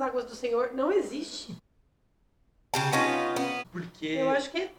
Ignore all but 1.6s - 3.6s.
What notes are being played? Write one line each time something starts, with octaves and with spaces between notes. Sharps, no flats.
C#3 G4 A5
B3 C#4 D#4 F4
B3